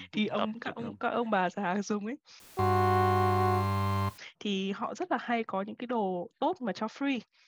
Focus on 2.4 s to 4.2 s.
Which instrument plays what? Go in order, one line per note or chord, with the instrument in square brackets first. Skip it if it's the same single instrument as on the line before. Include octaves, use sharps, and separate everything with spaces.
[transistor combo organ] G2 C6 [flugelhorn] F#4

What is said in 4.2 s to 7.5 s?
thì họ rất là hay có những cái đồ tốt mà cho free.